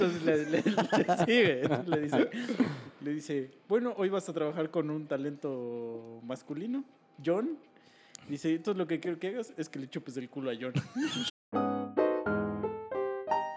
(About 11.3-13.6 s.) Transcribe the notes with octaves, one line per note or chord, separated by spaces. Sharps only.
G#2 B3 C#4 F#5 D#6
D#4 F#4 A4 B4 C5 D#5
E2 G#2 G#3 D#5 F6
A4
G4 C5
D#5 G5 A#5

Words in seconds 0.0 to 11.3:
Entonces le, le- güey, entonces le dice, le dice, bueno, hoy vas a trabajar con un talento masculino, John. Dice, entonces lo que quiero que hagas es que le chupes el culo a John.